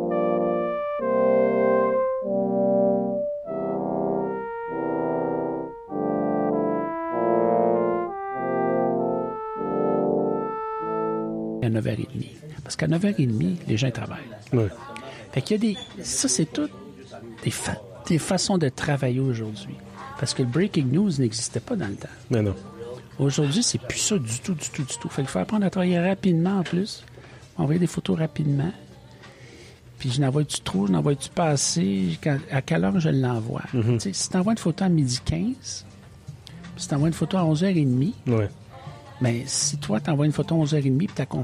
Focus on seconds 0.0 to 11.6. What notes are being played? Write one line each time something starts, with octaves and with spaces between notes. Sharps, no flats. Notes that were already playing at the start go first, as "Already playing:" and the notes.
Already playing: G2 F3 A#3
D5
D5
C3 G3 A#3 C5
C3 G3 A#3 D5
E2 C3 G3 A#3 E5
A#4
E2 C3 E3 G3
G2 D3 F3 A3 G4
E4
A#2 F3 A3
F4
G4
C3 F3 A#3
A4
F2 D3 G3 A#3
A4
A2 E3 A3